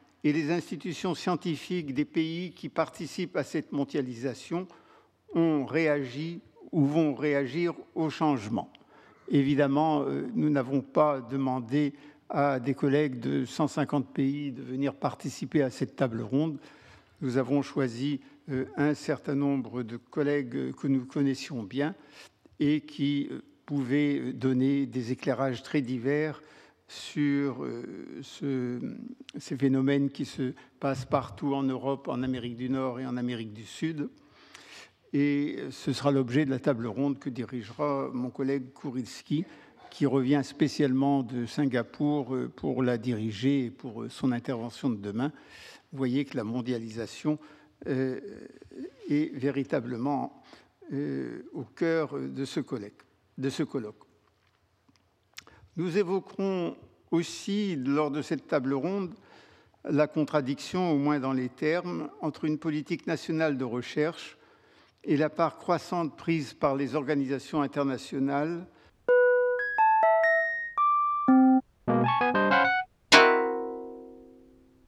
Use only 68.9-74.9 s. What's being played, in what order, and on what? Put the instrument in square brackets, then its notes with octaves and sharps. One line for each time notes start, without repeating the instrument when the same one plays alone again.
[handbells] B4
G#6
A5
E5
A#6
D6
C4
[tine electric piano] B2 G#3 A#3
G#5 A5 C#6
B3 G#5
G3 D4 C5 D#5
C#4 C5 F5 F#5 B5
F#5
[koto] C4 E4 F#4 A#4 D#5 F5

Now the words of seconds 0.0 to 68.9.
et les institutions scientifiques des pays qui participent à cette mondialisation ont réagi ou vont réagir au changement. Évidemment, euh, nous n'avons pas demandé à des collègues de 150 pays de venir participer à cette table ronde. Nous avons choisi euh, un certain nombre de collègues que nous connaissions bien et qui euh, pouvaient donner des éclairages très divers sur euh, ces phénomènes qui se passent partout en Europe, en Amérique du Nord et en Amérique du Sud. Et ce sera l'objet de la table ronde que dirigera mon collègue Kurilski, qui revient spécialement de Singapour euh, pour la diriger et pour euh, son intervention de demain. Vous voyez que la mondialisation est véritablement au cœur de ce colloque. Nous évoquerons aussi, lors de cette table ronde, la contradiction, au moins dans les termes, entre une politique nationale de recherche et la part croissante prise par les organisations internationales,